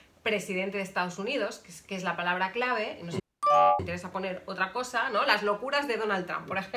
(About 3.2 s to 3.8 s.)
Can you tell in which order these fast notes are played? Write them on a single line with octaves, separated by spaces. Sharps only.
D6 D5 F#5 G#5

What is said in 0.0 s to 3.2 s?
presidente de Estados Unidos, que es, que es la palabra clave, y nos Mm.